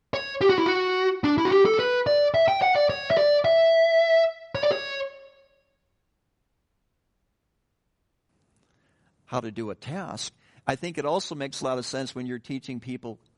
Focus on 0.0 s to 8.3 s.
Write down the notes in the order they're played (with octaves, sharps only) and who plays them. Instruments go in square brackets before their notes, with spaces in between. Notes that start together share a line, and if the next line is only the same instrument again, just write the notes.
[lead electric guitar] C#5
G4
F#4
E4
F#4
D4
E4
F#4
G4
A4
B4
D5
E5
G5
F#5
D5
C#5
E5
D5
E5
C#5
D5
C#5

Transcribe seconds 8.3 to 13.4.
how to do a task. I think it also makes a lot of sense when you're teaching people